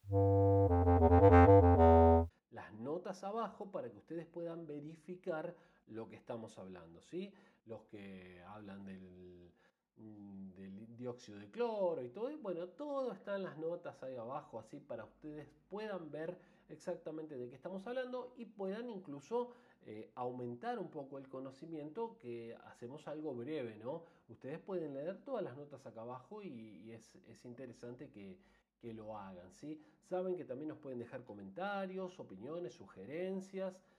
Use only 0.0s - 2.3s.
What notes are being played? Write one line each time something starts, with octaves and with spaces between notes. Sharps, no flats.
G2
F2
F2
E2
F2
G2
F2
G2
F2
E2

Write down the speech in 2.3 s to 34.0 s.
las notas abajo para que ustedes puedan verificar lo que estamos hablando. ¿sí? Los que hablan del, del dióxido de cloro y todo, bueno, todo está en las notas ahí abajo, así para ustedes puedan ver exactamente de qué estamos hablando y puedan incluso eh, aumentar un poco el conocimiento que hacemos algo breve, ¿no? Ustedes pueden leer todas las notas acá abajo y, es, interesante que, lo hagan, ¿sí? Saben que también nos pueden dejar comentarios, opiniones, sugerencias,